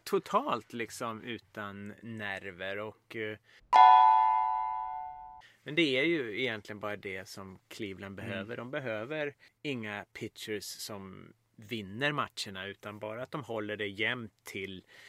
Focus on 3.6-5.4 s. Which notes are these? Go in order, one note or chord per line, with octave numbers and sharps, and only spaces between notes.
F#5 A5 B5